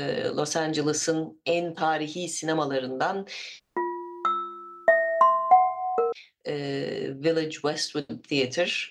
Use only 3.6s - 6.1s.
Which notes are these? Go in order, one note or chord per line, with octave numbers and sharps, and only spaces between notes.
F4
E6
E5
C6
F#5
A#4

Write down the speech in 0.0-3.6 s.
Los Angeles'ın en tarihi sinemalarından